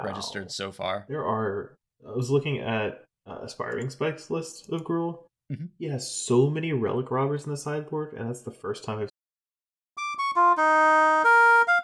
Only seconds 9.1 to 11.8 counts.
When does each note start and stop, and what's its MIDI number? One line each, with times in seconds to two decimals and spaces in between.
9.97 10.14 86
10.19 10.31 85
10.36 10.53 65
10.57 11.22 63
11.24 11.62 70
11.68 11.78 77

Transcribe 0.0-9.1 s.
registered so far. There are. I was looking at uh, Aspiring Spikes list of Gruul. Mhm. He has so many Relic Robbers in the sideboard, and that's the first time I've